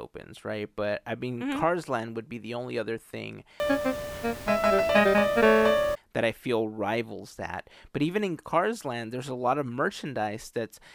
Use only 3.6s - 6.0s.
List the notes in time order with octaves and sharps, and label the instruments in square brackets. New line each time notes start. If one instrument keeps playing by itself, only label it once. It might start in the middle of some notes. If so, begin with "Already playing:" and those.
Already playing: [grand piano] D5
[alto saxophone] C#4
C4
A#3
[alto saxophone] G#3 [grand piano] E5
[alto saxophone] G#3 [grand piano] E5
[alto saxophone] G3
[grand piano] E5
D5
[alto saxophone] G#3 [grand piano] D#5
[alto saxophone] G3
G#3
[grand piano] D5
[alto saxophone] A#3
[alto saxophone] A3 [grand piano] C#5
[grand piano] D5